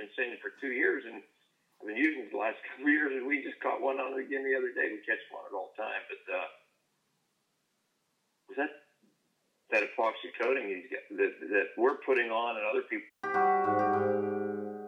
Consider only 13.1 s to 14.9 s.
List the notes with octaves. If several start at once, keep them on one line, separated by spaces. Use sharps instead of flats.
G4
G3 F#4
G#2
G4
G#2